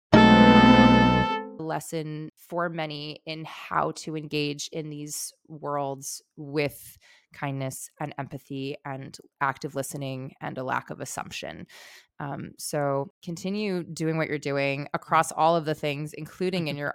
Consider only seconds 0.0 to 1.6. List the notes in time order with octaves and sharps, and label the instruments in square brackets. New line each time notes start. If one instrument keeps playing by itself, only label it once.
[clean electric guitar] B1 F#3 D#4 [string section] G#3 B3 C4 [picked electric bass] A3 [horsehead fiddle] A4